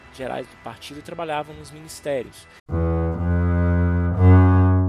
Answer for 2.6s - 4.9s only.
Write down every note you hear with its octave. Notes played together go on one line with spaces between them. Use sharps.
E2
F2
F#2